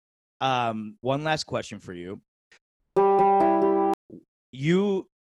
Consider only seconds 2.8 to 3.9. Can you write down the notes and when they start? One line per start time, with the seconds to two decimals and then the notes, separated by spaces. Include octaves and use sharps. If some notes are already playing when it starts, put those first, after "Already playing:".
2.96 G3
3.19 G3
3.40 E4
3.62 G4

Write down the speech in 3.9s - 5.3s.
You